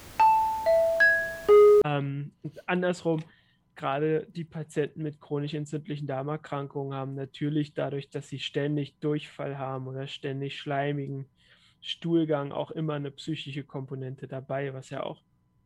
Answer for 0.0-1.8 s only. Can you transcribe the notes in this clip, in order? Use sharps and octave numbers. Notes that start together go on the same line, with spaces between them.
A5
E5
G#6
G#4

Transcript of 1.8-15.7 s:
Ähm, und andersrum, gerade die Patienten mit chronisch entzündlichen Darmerkrankungen haben natürlich dadurch, dass sie ständig Durchfall haben oder ständig schleimigen Stuhlgang auch immer eine psychische Komponente dabei, was ja auch